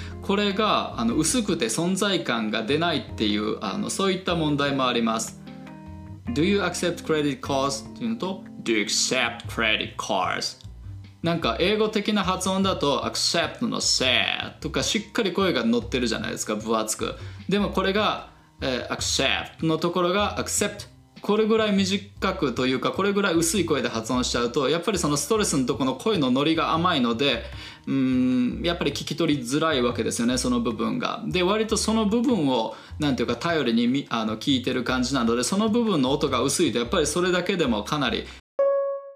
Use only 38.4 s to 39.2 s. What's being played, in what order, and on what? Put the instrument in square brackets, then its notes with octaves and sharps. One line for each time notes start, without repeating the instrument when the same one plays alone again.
[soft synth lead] C#5